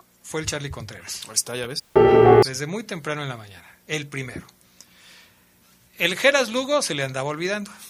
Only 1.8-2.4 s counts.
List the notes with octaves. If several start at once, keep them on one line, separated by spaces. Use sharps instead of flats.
A#2 G4 A4
G4
F#4 G#4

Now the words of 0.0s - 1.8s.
fue el Charlie Contreras. Ahí está, ya ves.